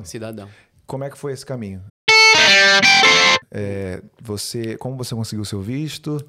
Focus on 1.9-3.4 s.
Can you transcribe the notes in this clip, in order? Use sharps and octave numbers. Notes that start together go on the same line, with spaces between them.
A4
A3 D#4
G3
B3 G5
A4 C5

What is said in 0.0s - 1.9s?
Cidadão. Como é que foi esse caminho?